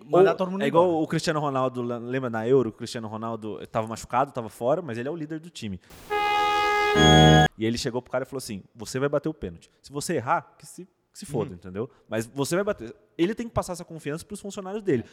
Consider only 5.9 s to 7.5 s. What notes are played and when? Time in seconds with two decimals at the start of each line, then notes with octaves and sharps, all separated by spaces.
6.11 G#4
6.95 D#2 G#3 F#5 G#6